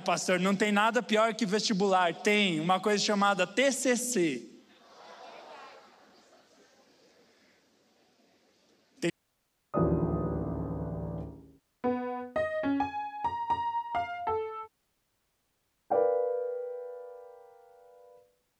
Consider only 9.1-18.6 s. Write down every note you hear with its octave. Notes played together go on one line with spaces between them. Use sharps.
D1 A1 D#2 F3 D4 D#6
B3
D#5
C#4
G#5
A#5
A#5
F5
A4
A#4 B4 D5 F5 G5